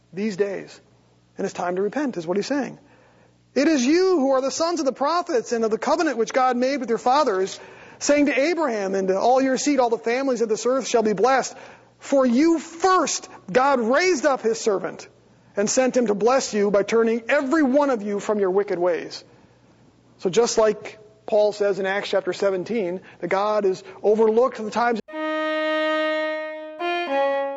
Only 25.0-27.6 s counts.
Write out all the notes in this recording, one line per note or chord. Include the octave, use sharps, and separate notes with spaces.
D#4
F4
C#4